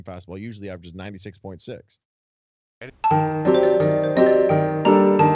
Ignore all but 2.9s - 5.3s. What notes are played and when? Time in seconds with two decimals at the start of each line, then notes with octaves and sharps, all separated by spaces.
3.04 A5
3.11 D#3 G5
3.45 F#3 C4 G4 D5
3.55 C5
3.63 D5
3.80 D#3 D5
4.04 C5
4.15 F#3 C4 G4 D#5
4.26 D5
4.49 D#3 G5
4.85 G3 A#3 D4 A4 A#5
5.19 D#3 A5